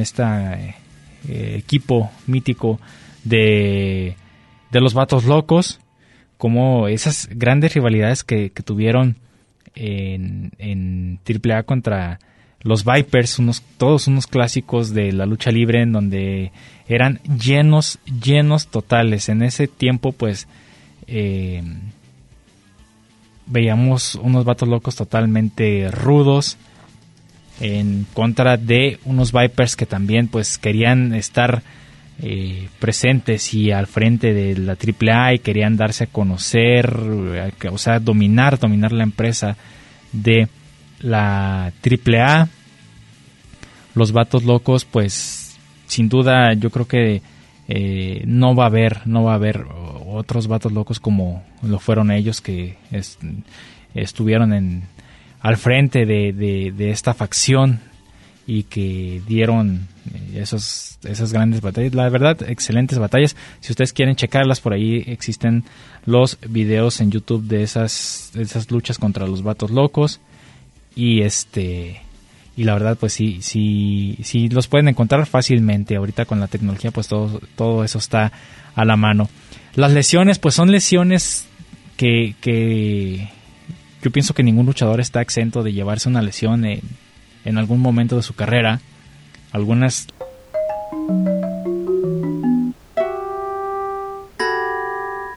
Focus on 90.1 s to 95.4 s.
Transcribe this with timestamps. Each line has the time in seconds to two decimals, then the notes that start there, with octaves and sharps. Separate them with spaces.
90.21 C5
90.54 D#5
90.69 G#5
90.92 D#4
91.09 F#3
91.26 D5
91.43 E5
91.65 F4
91.87 F#4
92.04 E3
92.23 D4
92.43 B3
92.97 F#4 G4 E5
94.39 F#4 G4 A4 B5 G#6 A#6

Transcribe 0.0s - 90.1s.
este equipo mítico de, de los vatos locos, como esas grandes rivalidades que, que tuvieron en, en AAA contra los Vipers, unos, todos unos clásicos de la lucha libre en donde eran llenos, llenos totales. En ese tiempo, pues, eh, veíamos unos vatos locos totalmente rudos en contra de unos Vipers que también, pues, querían estar eh, presentes y al frente de la AAA y querían darse a conocer, o sea, dominar, dominar la empresa de la AAA. Los vatos locos, pues sin duda yo creo que eh, no va a haber, no va a haber otros vatos locos como lo fueron ellos que estuvieron al frente de, esta facción y que dieron eh, esas grandes batallas. La verdad, excelentes batallas. Si ustedes quieren checarlas, por ahí existen los videos en YouTube de esas, de esas luchas contra los vatos locos. Y este y la verdad pues sí sí sí los pueden encontrar fácilmente. Ahorita con la tecnología pues todo todo eso está a la mano. Las lesiones pues son lesiones que, que yo pienso que ningún luchador está exento de llevarse una lesión en, en algún momento de su carrera. Algunas